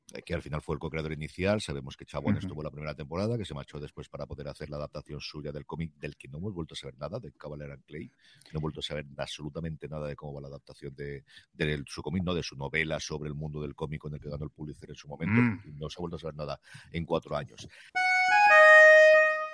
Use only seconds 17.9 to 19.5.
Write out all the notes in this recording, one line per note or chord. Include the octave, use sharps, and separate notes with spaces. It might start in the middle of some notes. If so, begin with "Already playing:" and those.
F#5
G#5
D#5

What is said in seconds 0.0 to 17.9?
que al final fue el co-creador inicial. Sabemos que Chabón estuvo la primera temporada, que se marchó después para poder hacer la adaptación suya del cómic, del que no hemos vuelto a saber nada, de Cavalier and Clay. No he vuelto a saber absolutamente nada de cómo va la adaptación de, su cómic, no de su novela sobre el mundo del cómic con el que ganó el Pulitzer en su momento. Mm. No se ha vuelto a saber nada en cuatro años.